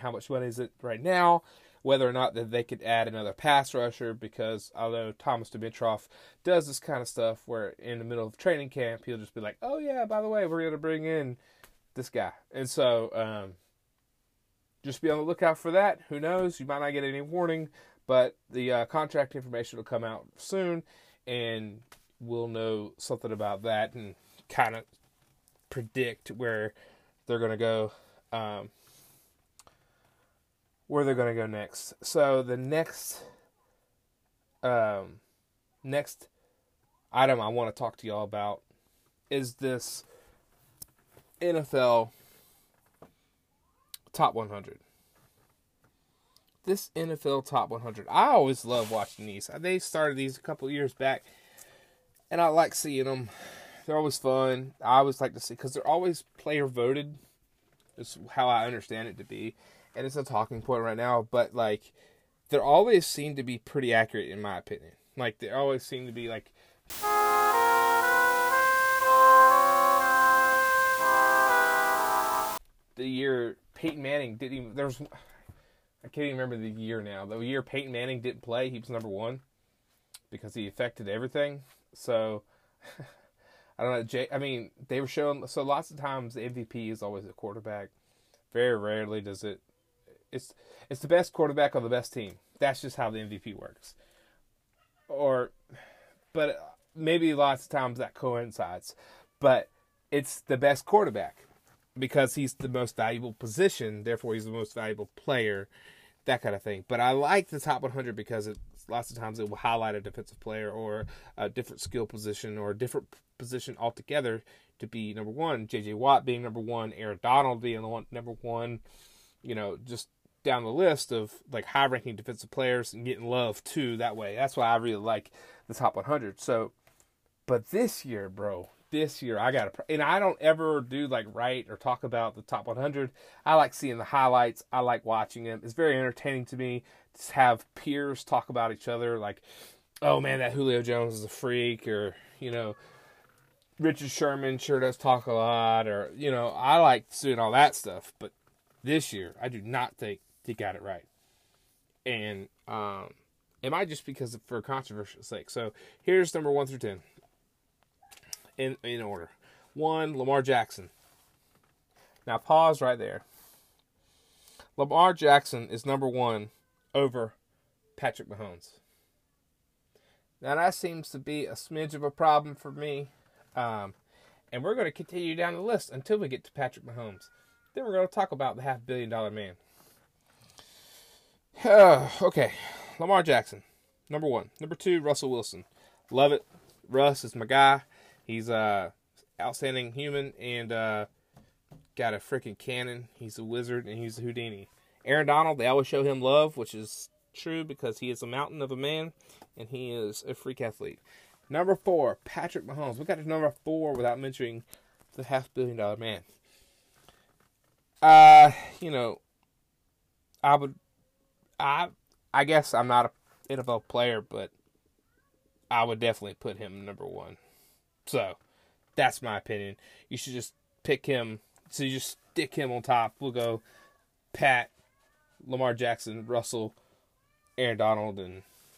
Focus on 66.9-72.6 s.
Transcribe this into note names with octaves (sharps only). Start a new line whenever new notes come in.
C4 F4 G#4
A#4
B4
C5
C4 F4 C5
C#5
C5
G#3 C4 E4 G4 C5
B4
A4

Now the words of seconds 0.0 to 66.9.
How much money is it right now? Whether or not that they could add another pass rusher because although Thomas Dimitroff does this kind of stuff where in the middle of training camp he'll just be like, "Oh yeah, by the way, we're going to bring in this guy," and so um, just be on the lookout for that. Who knows? You might not get any warning, but the uh, contract information will come out soon, and we'll know something about that and kind of predict where they're going to go. Um, where they're going to go next. So the next um, next item I want to talk to y'all about is this NFL top 100. This NFL top 100. I always love watching these. They started these a couple years back, and I like seeing them. They're always fun. I always like to see because they're always player voted. Is how I understand it to be and it's a talking point right now, but like they're always seem to be pretty accurate in my opinion. Like they always seem to be like